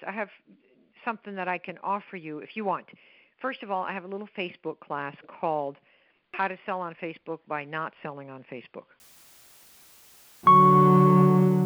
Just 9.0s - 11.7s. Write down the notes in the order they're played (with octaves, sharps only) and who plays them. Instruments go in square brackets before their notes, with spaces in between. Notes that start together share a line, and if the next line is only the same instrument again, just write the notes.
[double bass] D3 F#3 [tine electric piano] C#6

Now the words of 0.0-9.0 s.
I have something that I can offer you if you want. First of all, I have a little Facebook class called How to Sell on Facebook by Not Selling on Facebook.